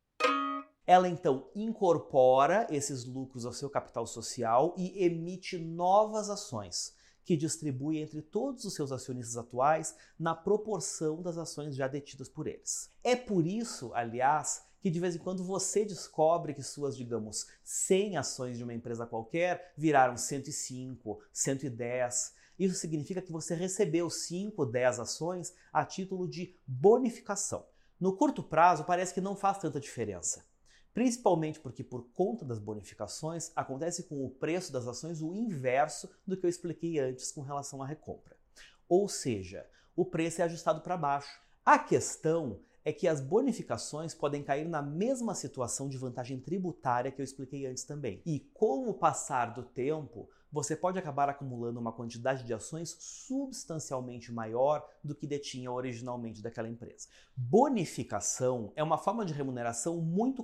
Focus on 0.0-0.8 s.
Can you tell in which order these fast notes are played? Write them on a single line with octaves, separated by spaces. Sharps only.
D#5 C4 C#4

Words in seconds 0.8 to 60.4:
Ela então incorpora esses lucros ao seu capital social e emite novas ações que distribui entre todos os seus acionistas atuais na proporção das ações já detidas por eles. É por isso, aliás, que de vez em quando você descobre que suas, digamos, 100 ações de uma empresa qualquer viraram 105, 110 isso significa que você recebeu 5, 10 ações a título de bonificação. No curto prazo, parece que não faz tanta diferença. Principalmente porque, por conta das bonificações, acontece com o preço das ações o inverso do que eu expliquei antes com relação à recompra. Ou seja, o preço é ajustado para baixo. A questão é que as bonificações podem cair na mesma situação de vantagem tributária que eu expliquei antes também. E com o passar do tempo, você pode acabar acumulando uma quantidade de ações substancialmente maior do que detinha originalmente daquela empresa. Bonificação é uma forma de remuneração muito